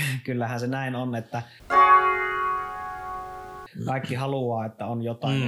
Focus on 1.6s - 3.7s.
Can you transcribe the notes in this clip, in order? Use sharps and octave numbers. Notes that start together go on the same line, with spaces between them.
F#4 G#4 C#5 F5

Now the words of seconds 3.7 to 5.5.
kaikki haluaa, että on jotain mm.